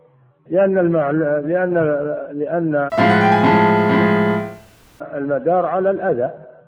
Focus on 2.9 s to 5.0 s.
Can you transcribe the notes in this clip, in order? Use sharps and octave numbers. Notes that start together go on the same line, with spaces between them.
E5
A2 F3 G#3 F5
F#5
G5
G#5
A2 F3 G#3 A5
A2 F3 G#3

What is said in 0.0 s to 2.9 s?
لأن المعنى لأن لأن